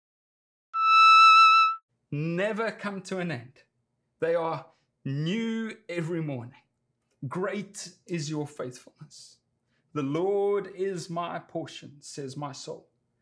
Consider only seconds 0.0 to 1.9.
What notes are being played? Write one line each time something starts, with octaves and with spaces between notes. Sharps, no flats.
E6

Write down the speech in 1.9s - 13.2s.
never come to an end. They are new every morning. Great is your faithfulness. The Lord is my portion, says my soul.